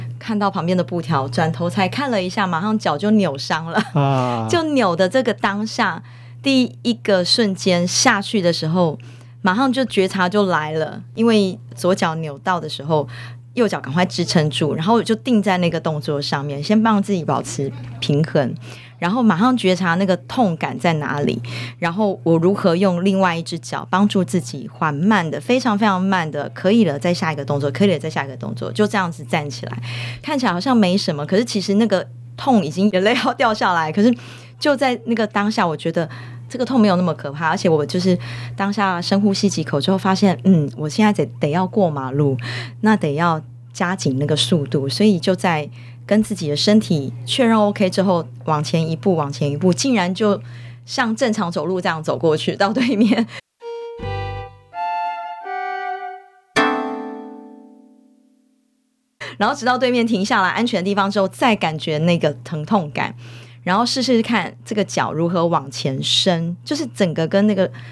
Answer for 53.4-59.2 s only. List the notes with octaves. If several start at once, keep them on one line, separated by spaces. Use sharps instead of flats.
A#4
G1 F4 G4 B4
F5 A5
G4 F#5
A3 B3 C4 D4 A4 E5